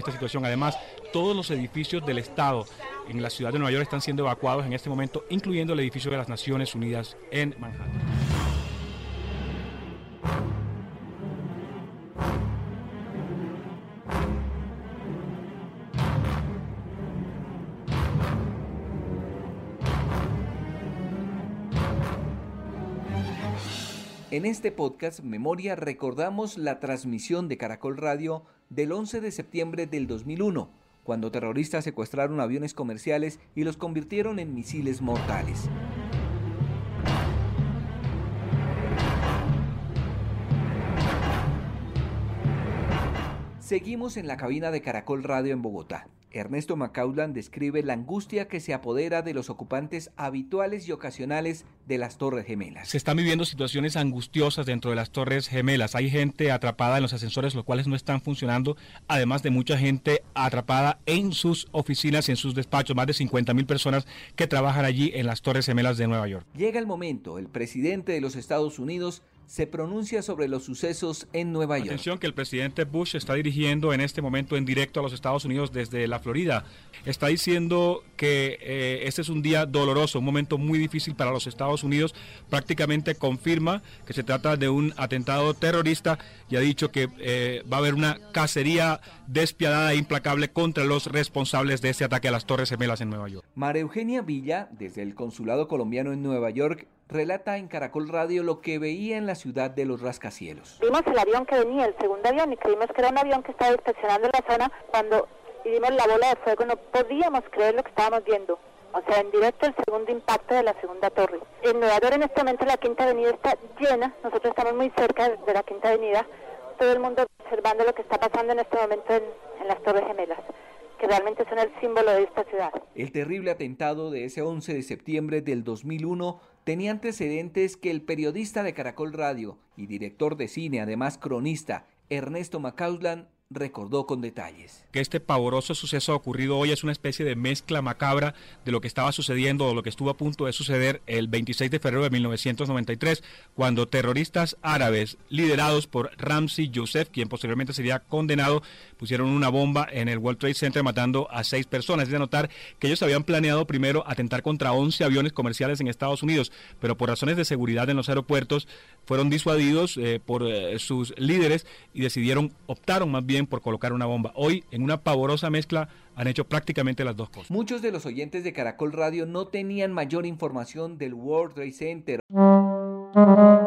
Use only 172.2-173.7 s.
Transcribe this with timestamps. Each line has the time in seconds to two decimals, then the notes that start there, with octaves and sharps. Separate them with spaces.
172.32 G3
173.16 G#3
173.26 G3
173.36 G#3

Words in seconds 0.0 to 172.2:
esta situación. Además, todos los edificios del Estado en la ciudad de Nueva York están siendo evacuados en este momento, incluyendo el edificio de las Naciones Unidas en Manhattan. En este podcast Memoria recordamos la transmisión de Caracol Radio del 11 de septiembre del 2001, cuando terroristas secuestraron aviones comerciales y los convirtieron en misiles mortales. Seguimos en la cabina de Caracol Radio en Bogotá. Ernesto Macaulan describe la angustia que se apodera de los ocupantes habituales y ocasionales de las Torres Gemelas. Se están viviendo situaciones angustiosas dentro de las Torres Gemelas. Hay gente atrapada en los ascensores, los cuales no están funcionando, además de mucha gente atrapada en sus oficinas y en sus despachos, más de 50 mil personas que trabajan allí en las Torres Gemelas de Nueva York. Llega el momento, el presidente de los Estados Unidos se pronuncia sobre los sucesos en Nueva York. Atención que el presidente Bush está dirigiendo en este momento en directo a los Estados Unidos desde la Florida. Está diciendo que eh, este es un día doloroso, un momento muy difícil para los Estados Unidos. Prácticamente confirma que se trata de un atentado terrorista y ha dicho que eh, va a haber una cacería despiadada e implacable contra los responsables de este ataque a las Torres Gemelas en Nueva York. María Eugenia Villa, desde el Consulado Colombiano en Nueva York, relata en Caracol Radio lo que veía en la ciudad de los rascacielos. Vimos el avión que venía, el segundo avión, y creímos que era un avión que estaba inspeccionando la zona cuando vimos la bola de fuego. No podíamos creer lo que estábamos viendo. O sea, en directo el segundo impacto de la segunda torre. En Nueva York en este momento la Quinta Avenida está llena, nosotros estamos muy cerca de la Quinta Avenida, todo el mundo observando lo que está pasando en este momento en, en las Torres Gemelas que realmente son el símbolo de esta ciudad. El terrible atentado de ese 11 de septiembre del 2001 tenía antecedentes que el periodista de Caracol Radio y director de cine, además cronista, Ernesto Macauslan, recordó con detalles. Que este pavoroso suceso ocurrido hoy es una especie de mezcla macabra de lo que estaba sucediendo o lo que estuvo a punto de suceder el 26 de febrero de 1993, cuando terroristas árabes liderados por Ramsey Youssef, quien posteriormente sería condenado, pusieron una bomba en el World Trade Center matando a seis personas. Es de notar que ellos habían planeado primero atentar contra 11 aviones comerciales en Estados Unidos, pero por razones de seguridad en los aeropuertos fueron disuadidos eh, por eh, sus líderes y decidieron, optaron más bien por colocar una bomba. Hoy, en una pavorosa mezcla, han hecho prácticamente las dos cosas. Muchos de los oyentes de Caracol Radio no tenían mayor información del World Trade Center